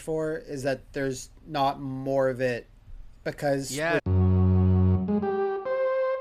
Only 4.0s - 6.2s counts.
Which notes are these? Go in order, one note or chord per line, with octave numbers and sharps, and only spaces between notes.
F#2
G#3
G4
C5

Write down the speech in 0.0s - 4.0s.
4 is that there's not more of it because we're